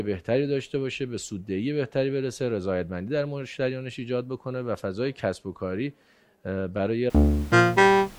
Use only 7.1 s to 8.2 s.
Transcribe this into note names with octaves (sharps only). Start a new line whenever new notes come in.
D2
A#2 F3
G3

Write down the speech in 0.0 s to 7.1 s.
بهتری داشته باشه به سوددهی بهتری برسه رضایتمندی در مشتریانش ایجاد بکنه و فضای کسب و کاری برای